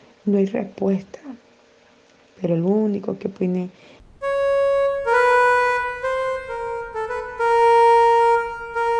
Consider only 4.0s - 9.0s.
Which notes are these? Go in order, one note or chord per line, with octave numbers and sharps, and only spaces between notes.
C#5
A#4
B4
C5
A#4
A4
B4
A#4
A#4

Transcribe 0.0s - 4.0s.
no hay respuesta. Pero el único que tiene